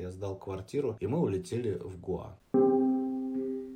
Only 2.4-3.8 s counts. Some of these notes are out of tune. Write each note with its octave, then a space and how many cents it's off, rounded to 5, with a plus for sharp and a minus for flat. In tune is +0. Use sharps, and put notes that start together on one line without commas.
C4 +0 G4 +20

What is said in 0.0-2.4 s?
Я сдал квартиру, и мы улетели в Гуа.